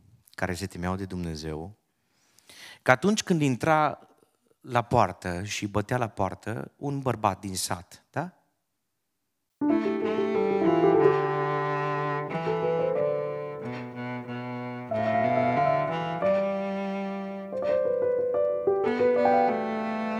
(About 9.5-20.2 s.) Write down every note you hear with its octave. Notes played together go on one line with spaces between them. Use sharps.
D4
A3 E4
G4
A3 A4
G4
G3 A4
G4
E4
E3 F4
G4
A4
D3 G4
E3
A4
B4
C5
D3 D5
B2
B2
B2
A2 E5
F5
E5
F5
E5
B2
F5
E5
F5
E5
D3 F5
E5
E3
G3 D5
C5
D5
C5
B4
B4
B4
D5
G4
B3 A4
B4
B3 D5
G5
F5
A3 G5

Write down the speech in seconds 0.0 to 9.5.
care se temeau de Dumnezeu, că atunci când intra la poartă și bătea la poartă un bărbat din sat, da?